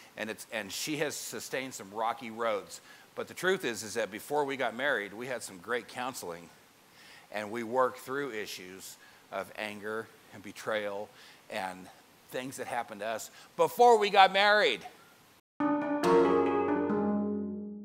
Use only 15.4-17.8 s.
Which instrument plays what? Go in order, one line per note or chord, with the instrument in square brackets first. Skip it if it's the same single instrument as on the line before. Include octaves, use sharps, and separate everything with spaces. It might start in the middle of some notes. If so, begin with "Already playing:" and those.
[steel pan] D4
D4
[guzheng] F#2 [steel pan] F4
[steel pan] G#4
G#4
D4
G#3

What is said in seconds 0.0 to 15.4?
and, it's, and she has sustained some rocky roads. But the truth is, is that before we got married, we had some great counseling, and we worked through issues of anger and betrayal and things that happened to us before we got married